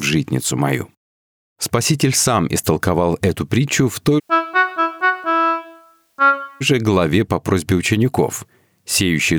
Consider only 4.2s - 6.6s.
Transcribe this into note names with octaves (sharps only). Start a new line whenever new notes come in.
E4
F#4
E4
F#4
E4
C#4